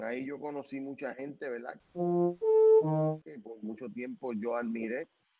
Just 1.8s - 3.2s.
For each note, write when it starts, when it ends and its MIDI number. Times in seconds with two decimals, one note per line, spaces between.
1.97 2.27 53
2.43 2.80 69
2.82 3.10 51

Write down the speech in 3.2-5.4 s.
Que por mucho tiempo yo admiré